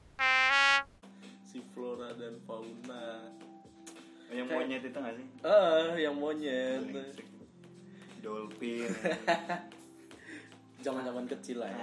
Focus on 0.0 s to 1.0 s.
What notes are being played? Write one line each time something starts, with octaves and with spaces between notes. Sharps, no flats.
C4
C#4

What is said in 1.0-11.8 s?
Si flora dan fauna. Yang Kayak- monyet itu nggak sih? Ah yang monyet. Dolphin zaman zaman kecil lah ya.